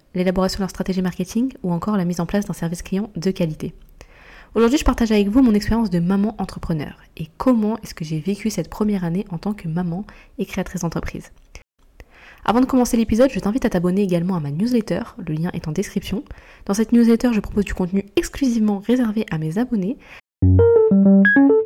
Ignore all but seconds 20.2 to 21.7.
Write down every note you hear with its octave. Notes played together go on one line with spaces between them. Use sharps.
F#2
A#4
A4
G3
G3
G#6
C#4
A4